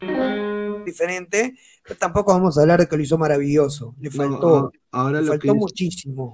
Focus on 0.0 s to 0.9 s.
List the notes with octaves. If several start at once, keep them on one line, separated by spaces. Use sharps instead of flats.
F#3
D#4
C4
G#3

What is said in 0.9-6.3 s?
diferente. Pero tampoco vamos a hablar de que lo hizo maravilloso. Le No, faltó, a- ahora le lo faltó muchísimo.